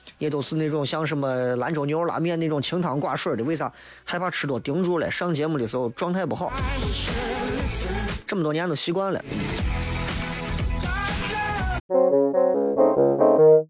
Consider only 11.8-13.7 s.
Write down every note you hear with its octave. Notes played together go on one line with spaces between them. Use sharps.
F#3 C4
C#3
F#3 C4
C#2
C#3 A3 C4 D#4
C#2
C#3 A3 C4 D#4
D#3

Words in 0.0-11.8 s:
也都是那种像什么兰州牛肉拉面那种清汤寡水的。为啥？害怕吃多顶住了，上节目的时候状态不好。这么多年都习惯了。